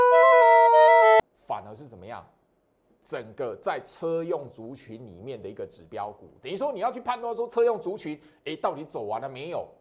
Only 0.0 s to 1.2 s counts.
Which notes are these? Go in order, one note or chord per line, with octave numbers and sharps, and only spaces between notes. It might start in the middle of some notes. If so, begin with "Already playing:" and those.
Already playing: B4
E5
C5
B4
A#4
D#5
E5
A4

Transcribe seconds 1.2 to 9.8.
反而是怎么样？整个在车用族群里面的一个指标股，等于说你要去判断说车用族群，哎，到底走完了没有？